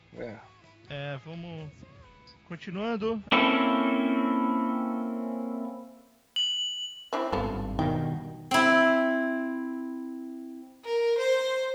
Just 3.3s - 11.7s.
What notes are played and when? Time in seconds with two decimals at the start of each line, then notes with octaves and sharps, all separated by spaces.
3.32 A#3 C4 C#4 E4 A4
6.36 F#7
7.13 C4 D4 E4
7.32 G#1 G2 B3 F4 A4
7.79 G2 B2 D#3 G5
8.51 C4 E4
10.84 A#4
11.18 C5